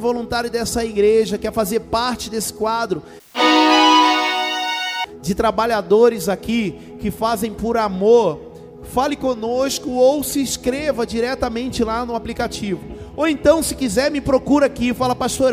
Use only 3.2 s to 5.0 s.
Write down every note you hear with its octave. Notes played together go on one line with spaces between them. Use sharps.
B3 D#4 F#4 F#5 A#5
G#5 B5
F#5 A#5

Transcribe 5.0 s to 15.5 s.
de trabalhadores aqui que fazem por amor, fale conosco ou se inscreva diretamente lá no aplicativo. Ou então, se quiser, me procura aqui e fala, pastor,